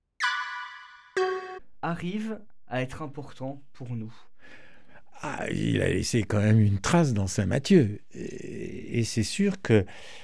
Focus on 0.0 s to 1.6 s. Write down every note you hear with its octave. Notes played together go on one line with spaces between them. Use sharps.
B5 D6 F#6 G#6 A6 B6
F#4 G6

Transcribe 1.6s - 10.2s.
arrive à être important pour nous? Ah, Il a laissé quand même une trace dans Saint Matthieu. Et, c'est sûr que